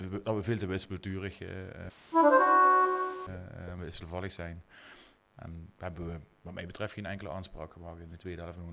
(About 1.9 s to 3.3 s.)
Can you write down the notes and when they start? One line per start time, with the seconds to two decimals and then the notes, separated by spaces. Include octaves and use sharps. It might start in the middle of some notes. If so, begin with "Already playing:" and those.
2.15 E4
2.23 D4
2.31 C5
2.39 F#4